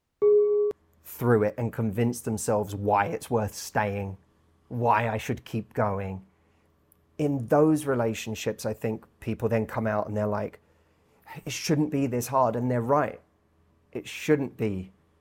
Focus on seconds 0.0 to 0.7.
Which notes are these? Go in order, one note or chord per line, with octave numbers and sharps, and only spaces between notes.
G#4